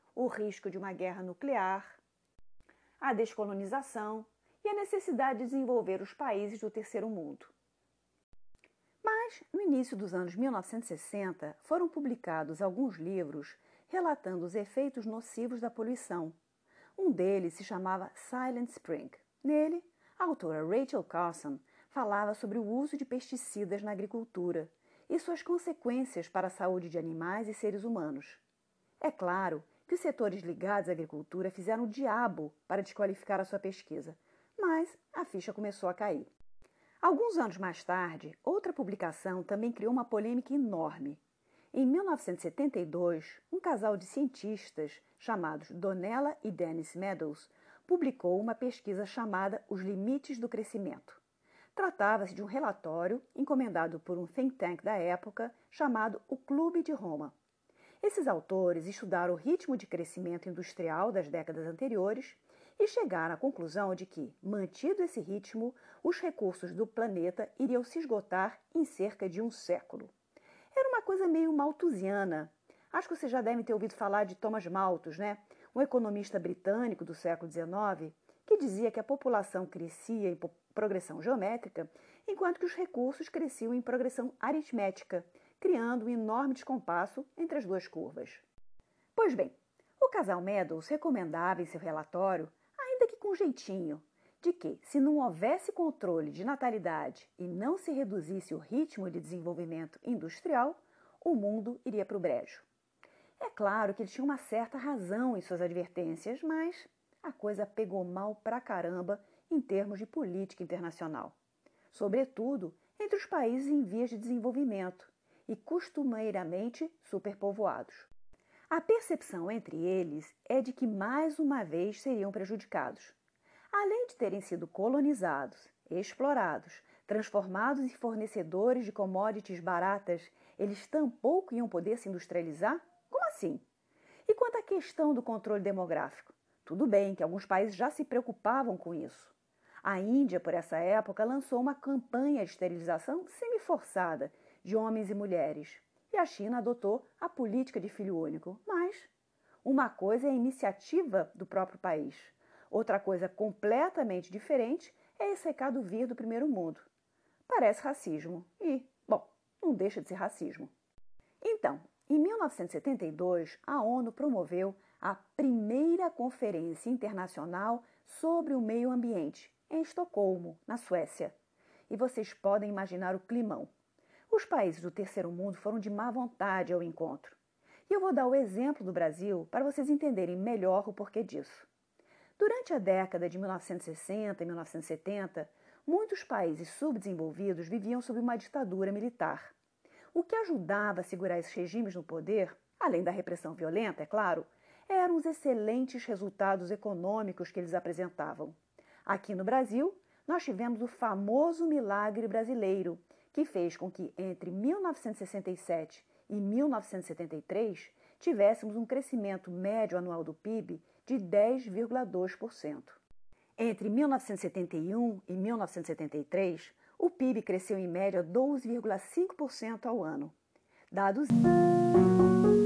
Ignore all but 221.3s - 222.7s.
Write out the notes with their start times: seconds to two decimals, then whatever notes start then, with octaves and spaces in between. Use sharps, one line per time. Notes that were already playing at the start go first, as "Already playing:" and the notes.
Already playing: C3 D#3 F#3 A#3
221.44 F4
221.94 A#2 F#3 A#3 F#4
222.19 F#4
222.44 G#4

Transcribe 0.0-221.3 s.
o risco de uma guerra nuclear, a descolonização e a necessidade de desenvolver os países do terceiro mundo. Mas, no início dos anos 1960, foram publicados alguns livros relatando os efeitos nocivos da poluição. Um deles se chamava Silent Spring. Nele, a autora Rachel Carson falava sobre o uso de pesticidas na agricultura e suas consequências para a saúde de animais e seres humanos. É claro que os setores ligados à agricultura fizeram o diabo para desqualificar a sua pesquisa, mas a ficha começou a cair. Alguns anos mais tarde, outra publicação também criou uma polêmica enorme. Em 1972, um casal de cientistas chamados Donella e Dennis Meadows publicou uma pesquisa chamada Os Limites do Crescimento. Tratava-se de um relatório encomendado por um think tank da época chamado o Clube de Roma. Esses autores estudaram o ritmo de crescimento industrial das décadas anteriores e chegaram à conclusão de que, mantido esse ritmo, os recursos do planeta iriam se esgotar em cerca de um século. Era uma coisa meio malthusiana. Acho que você já deve ter ouvido falar de Thomas Malthus, né? Um economista britânico do século XIX que dizia que a população crescia em progressão geométrica, enquanto que os recursos cresciam em progressão aritmética, criando um enorme descompasso entre as duas curvas. Pois bem, o casal Meadows recomendava em seu relatório, ainda que com jeitinho, de que, se não houvesse controle de natalidade e não se reduzisse o ritmo de desenvolvimento industrial, o mundo iria para o brejo. É claro que ele tinha uma certa razão em suas advertências, mas a coisa pegou mal pra caramba em termos de política internacional, sobretudo entre os países em vias de desenvolvimento e costumeiramente superpovoados. A percepção entre eles é de que mais uma vez seriam prejudicados. Além de terem sido colonizados, explorados, transformados em fornecedores de commodities baratas, eles tampouco iam poder se industrializar? Como assim? E quanto à questão do controle demográfico? Tudo bem que alguns países já se preocupavam com isso. A Índia, por essa época, lançou uma campanha de esterilização semi-forçada de homens e mulheres. E a China adotou a política de filho único. Mas uma coisa é a iniciativa do próprio país. Outra coisa completamente diferente é esse recado vir do primeiro mundo. Parece racismo. E, bom, não deixa de ser racismo. Então, em 1972, a ONU promoveu a primeira conferência internacional sobre o meio ambiente, em Estocolmo, na Suécia. E vocês podem imaginar o climão. Os países do terceiro mundo foram de má vontade ao encontro. E eu vou dar o exemplo do Brasil para vocês entenderem melhor o porquê disso. Durante a década de 1960 e 1970, muitos países subdesenvolvidos viviam sob uma ditadura militar. O que ajudava a segurar esses regimes no poder, além da repressão violenta, é claro, eram os excelentes resultados econômicos que eles apresentavam. Aqui no Brasil, nós tivemos o famoso milagre brasileiro, que fez com que entre 1967 e 1973 tivéssemos um crescimento médio anual do PIB de 10,2%. Entre 1971 e 1973, o PIB cresceu em média 12,5% ao ano. Dados